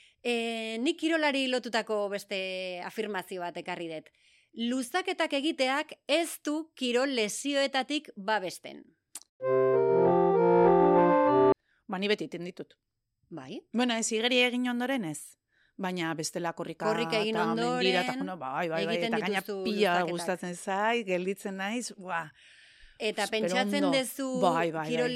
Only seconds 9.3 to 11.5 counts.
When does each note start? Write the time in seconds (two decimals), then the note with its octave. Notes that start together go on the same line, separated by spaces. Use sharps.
9.43 C3 C5
9.73 A#4
9.89 F3
10.03 G4
10.34 F3 A#4
10.64 G4
10.79 D4
10.95 C5
11.26 C3 D5